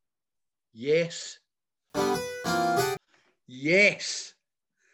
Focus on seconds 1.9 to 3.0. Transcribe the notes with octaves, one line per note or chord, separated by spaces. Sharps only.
D3 G3 B3
B4
E3 A#3 C4 F4
G4 G#4 D5 F#5 G5 A5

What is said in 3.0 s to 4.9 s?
yes."